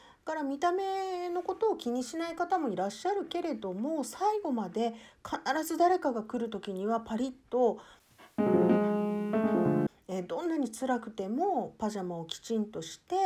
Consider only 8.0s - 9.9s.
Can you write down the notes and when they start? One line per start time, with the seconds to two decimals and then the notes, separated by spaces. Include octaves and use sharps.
8.38 G#3
8.46 F#3
8.53 F3
8.62 F#3
8.69 G#3
9.33 A3
9.44 G#3
9.54 F3
9.65 D3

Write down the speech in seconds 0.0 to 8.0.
から見た目のことを気にしない方もいらっしゃるけれども最後まで必ず誰かが来る時にはパリッと